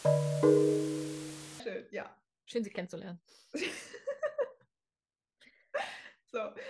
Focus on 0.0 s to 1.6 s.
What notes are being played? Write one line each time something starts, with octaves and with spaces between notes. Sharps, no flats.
D3 D5 D#5
D#4 G#4 A#4 B4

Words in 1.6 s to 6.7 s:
schön, ja. Schön, Sie kennenzulernen. So.